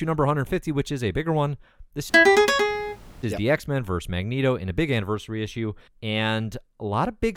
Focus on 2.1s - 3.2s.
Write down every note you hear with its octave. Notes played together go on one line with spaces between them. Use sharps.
E4
G4
G#4
C#5
G#4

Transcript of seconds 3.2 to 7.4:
is Yep. the X Men versus Magneto in a big anniversary issue, and a lot of big